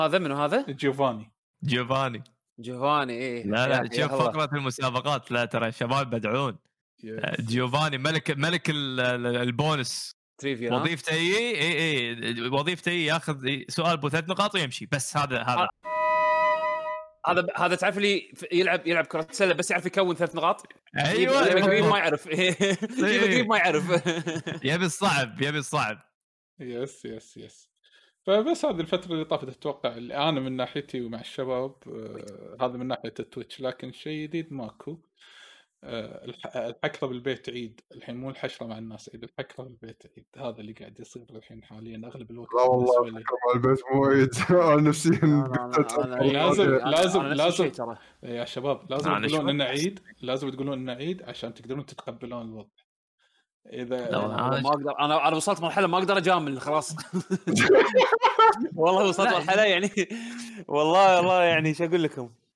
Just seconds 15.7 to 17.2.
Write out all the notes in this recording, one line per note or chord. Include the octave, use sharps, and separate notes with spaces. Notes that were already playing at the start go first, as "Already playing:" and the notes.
D#5 B5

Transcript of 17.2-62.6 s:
هذا هذا تعرف لي يلعب يلعب كرة سله بس يعرف يكون ثلاث نقاط؟ أيوه. قريب ما. يعرف. قريب ما يعرف. يبي الصعب يبي الصعب. yes yes yes. فبس هذه الفترة اللي طافت أتوقع اللي أنا من ناحيتي ومع الشباب آه هذا من ناحية ال Twitch لكن شيء جديد ماكو. آه الح- الحكرة بالبيت عيد الحين مو الحشرة مع الناس عيد الحكرة بالبيت عيد هذا اللي قاعد يصير الحين حاليا أغلب الوقت لا والله بالنسبة لي. فكرة مع البيت مو وايد أنا نفسيا لازم- لازم- لازم. ترى. يا شباب لازم تقولون إنه. عيد لازم تقولون إنه عيد عشان تقدرون تتقبلون الوضع. اذا ما أقدر أنا أنا وصلت مرحلة ما أقدر أجامل خلاص. والله وصلت. مرحلة يعني. والله والله يعني شو أقول لكم؟